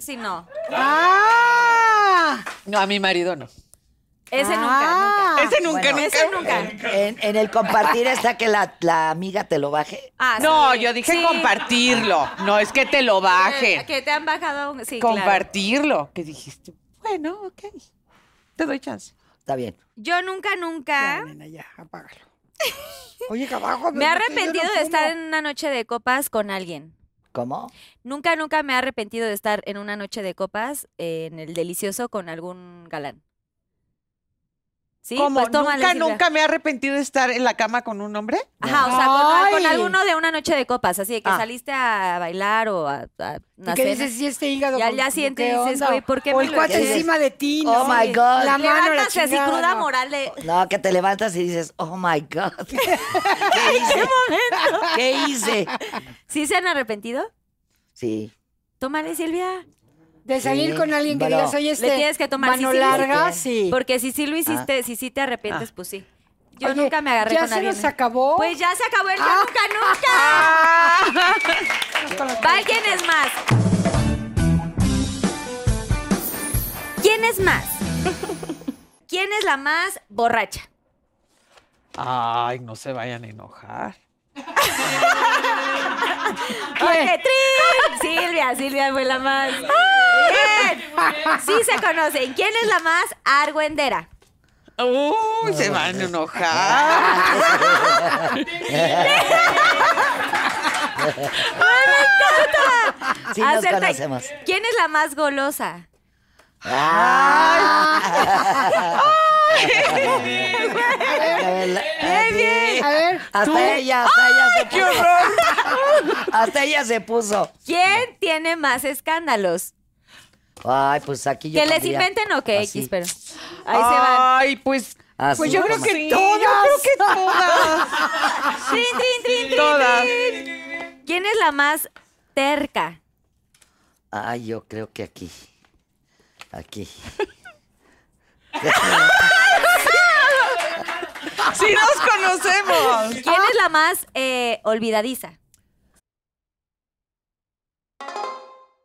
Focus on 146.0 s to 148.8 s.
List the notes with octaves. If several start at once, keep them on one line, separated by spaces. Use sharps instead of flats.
C#4
F4
G#4
C5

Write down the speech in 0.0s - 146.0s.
Sí, no. ¡Ah! No, a mi marido no. Ese Ah. nunca, Ese nunca, bueno, nunca. Ese nunca. En, en el compartir está que la, la amiga te lo baje. Ah, No, sí. yo dije Sí. compartirlo. No es que te lo bajen. Que te han bajado. un- Sí, claro. compartirlo. Que dijiste, bueno, ok. Te doy chance. Está bien. Yo nunca, Ya, nunca. nena, ya, apágalo. Oye, cabajo. Me he arrepentido de estar en una noche de copas con alguien. ¿Cómo? Nunca, nunca me he arrepentido de estar en una noche de copas eh, en el delicioso con algún galán. Sí, ¿Cómo? pues tómale, ¿Nunca, Silvia. nunca me he arrepentido de estar en la cama con un hombre? Ajá, o sea, con, alguno de una noche de copas, así de que Ah. saliste a bailar o a, a una ¿Y qué cena. dices si este hígado? Y al con- día siguiente ¿qué dices, onda? güey, ¿por qué O me el lo cuate dices? encima de ti, Oh my God. La mano, la Levantas así chingada, cruda no. moral de... No, que te levantas y dices, oh my God. ¿Qué hice? ¿Qué hice? ¿Sí se han arrepentido? Sí. Tómale, Silvia. De salir Sí, con alguien que bueno. digas, oye, este. Le tienes que tomar mano sí, sí, larga, sí. Porque si sí lo hiciste, si sí te arrepientes, pues sí. Yo Oye, nunca me agarré ¿ya con se alguien. nos acabó? Pues ya se acabó el yo Ah. nunca, nunca. Va, ¿quién es más? ¿Quién es más? ¿Quién es la más borracha? Ay, no se vayan a enojar. Ok, ¡trin! Silvia, Silvia fue la más. Bien. Sí se conocen. ¿Quién es la más argüendera? Uy, se van a enojar. Sí nos Acerta- conocemos. ¿Quién es la más golosa? Bien, bien. A ver, Hasta ella, hasta ella se puso. Hasta ella se puso. ¿Quién tiene más escándalos? Ay, pues aquí yo ¿Que les inventen o que. X? Pero ahí se van. Ay, pues. Así Pues yo creo que Sí, todas. yo creo que todas. Trin, trin, trin, trin, Todas. trin. ¿Quién es la más terca? Ay, yo creo que aquí. Aquí. ¡Sí nos conocemos! ¿Quién es la más eh, olvidadiza?